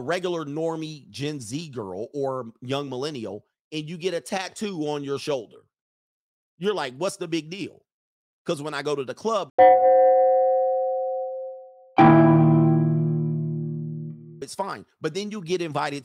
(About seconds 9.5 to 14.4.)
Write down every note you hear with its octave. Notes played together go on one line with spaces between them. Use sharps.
C5 F#5
A#2 D#3 E4 G5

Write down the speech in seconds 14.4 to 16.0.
it's fine. But then you get invited